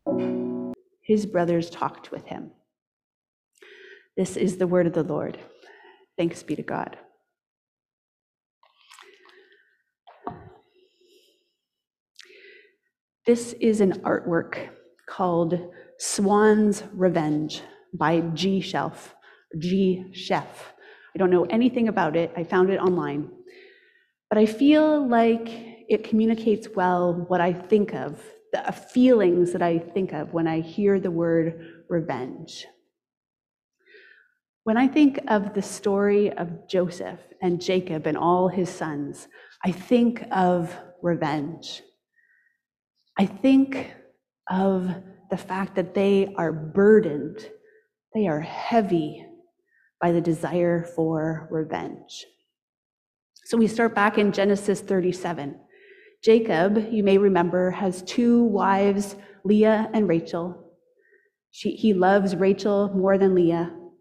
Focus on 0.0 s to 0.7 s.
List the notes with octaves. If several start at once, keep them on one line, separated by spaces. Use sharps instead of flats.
B2 F#3 C#4 E4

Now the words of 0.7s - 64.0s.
his brothers talked with him. This is the word of the Lord. Thanks be to God. This is an artwork called Swan's Revenge by G. Shelf, G. Chef. I don't know anything about it. I found it online. But I feel like it communicates well what I think of, the uh, feelings that I think of when I hear the word revenge. When I think of the story of Joseph and Jacob and all his sons, I think of revenge. I think of the fact that they are burdened, they are heavy by the desire for revenge. So we start back in Genesis 37. Jacob, you may remember, has two wives, Leah and Rachel. She, he loves Rachel more than Leah.